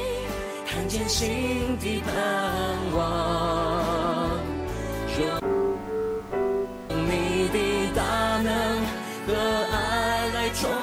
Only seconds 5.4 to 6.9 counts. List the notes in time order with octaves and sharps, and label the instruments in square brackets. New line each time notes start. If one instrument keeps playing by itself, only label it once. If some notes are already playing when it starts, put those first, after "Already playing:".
[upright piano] G2 F#3 A3 C#4 [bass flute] G4
[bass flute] A4
[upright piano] G3 B3 F#4 B4 E5 [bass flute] G4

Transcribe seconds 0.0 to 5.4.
看见新的盼望，用